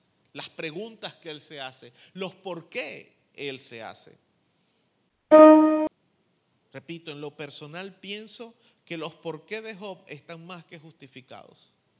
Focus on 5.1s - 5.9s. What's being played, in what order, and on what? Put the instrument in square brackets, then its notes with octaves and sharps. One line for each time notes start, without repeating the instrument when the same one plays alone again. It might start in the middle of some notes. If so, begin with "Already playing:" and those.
[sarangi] D#4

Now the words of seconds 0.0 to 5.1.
las preguntas que él se hace, los por qué él se hace.